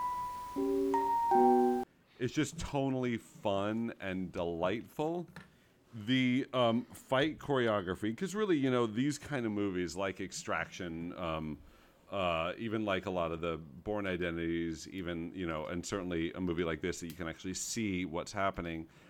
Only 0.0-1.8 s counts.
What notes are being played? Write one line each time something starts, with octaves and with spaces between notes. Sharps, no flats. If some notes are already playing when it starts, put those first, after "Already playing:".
Already playing: B5
C#4 G4
A#5
B3 F#4 G5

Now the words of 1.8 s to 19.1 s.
it's just tonally fun and delightful. The um, fight choreography, because really, you know, these kind of movies like Extraction, um, uh, even like a lot of the Bourne Identities, even you know, and certainly a movie like this that you can actually see what's happening,